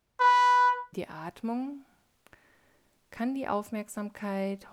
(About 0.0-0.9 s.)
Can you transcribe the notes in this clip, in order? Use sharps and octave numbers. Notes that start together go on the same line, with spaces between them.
B4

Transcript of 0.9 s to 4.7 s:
die Atmung kann die Aufmerksamkeit